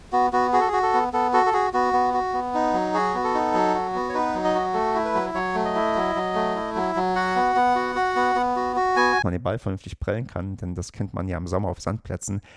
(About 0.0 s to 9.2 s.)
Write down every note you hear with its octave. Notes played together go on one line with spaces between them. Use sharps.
B3 F#4
B3 F#4
F#4 G#4
A4
F#4 G#4
A4
B3
B3 A4
F#4 A4
A4
F#4 G#4
B3 F#4
B3
F#4
B3
D#4
F#3
F#4 G#4
B3
A4
D#4
F#3
F#4
B3
C#5
D#4 B4
F#3
D#5
F#4
A3 A4
E4
B4
F#3
F#3 C#5
A3
D#5
E4
F#3
F#3
A3
E4
F#3
F#3
F#4 F#5
B3
B3
F#4
F#4
B3
B3
F#4
F#4
B3 G#5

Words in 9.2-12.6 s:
man den Ball vernünftig prellen kann, denn das kennt man ja im Sommer auf Sandplätzen,